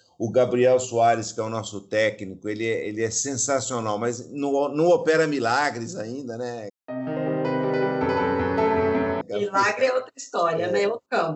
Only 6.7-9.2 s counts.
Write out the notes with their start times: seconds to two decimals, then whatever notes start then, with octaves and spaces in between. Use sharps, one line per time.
6.88 C3 D#5
7.07 D#3
7.16 C5
7.26 G3
7.45 C3 B4
7.63 G3
7.74 B4
7.82 G3
8.01 F#2 A4
8.09 B4
8.17 F#2 A4
8.39 F#2
8.57 A3 A4
8.76 F#2
8.95 F#2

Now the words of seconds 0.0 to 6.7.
O Gabriel Soares, que é o nosso técnico, ele é, ele é sensacional, mas não, não opera milagres ainda, né?